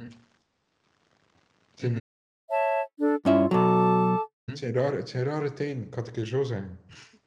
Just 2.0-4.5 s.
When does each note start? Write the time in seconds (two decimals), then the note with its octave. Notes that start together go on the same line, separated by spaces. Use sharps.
2.50 C#5 E5 A5
3.00 D4 A4
3.25 G2 C#4 E4 F4 E5
3.51 B2 F#3 A4 A5 D6